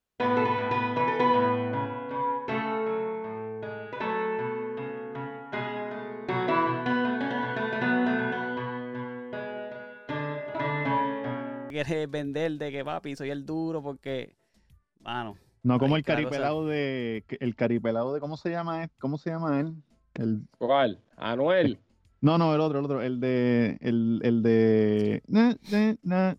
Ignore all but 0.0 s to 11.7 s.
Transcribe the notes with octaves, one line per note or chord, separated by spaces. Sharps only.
A2 B3 B4
A4
B3 B4
A2
B3 B4
E3 B4
A4
B3 B4
A2
C#3
C#3
C#3 A3 A4
F#3
A2
G#3
B4
F#3 A3 A4
B2
C#3
C#3
B2 G#3 G#4
A3
B2 F#3 F#4
E3 E4
B2
B3
A3
C#4
B3
B2
A3
A3
F#3 B3
A3
B2
B3
B2
B2
G#3
G#3
D3 G#3 D4
G#3
E4
D3 D4
C#3 A3 C#4
B2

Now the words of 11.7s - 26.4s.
quieres vender de que papi, soy el duro porque, mano, No como el caripelado de. El caripelado de. ¿Cómo se llama? él? ¿Cómo se llama él? El, ¿Cuál? Anuel. No, no, el otro, el otro. El de. El, el de. Na, na, na,